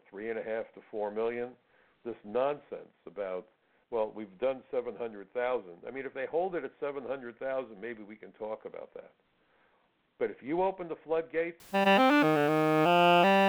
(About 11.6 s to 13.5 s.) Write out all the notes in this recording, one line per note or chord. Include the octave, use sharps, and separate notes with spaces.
G3
G3
C4
D4
D#3
D3
D#3
F3
G3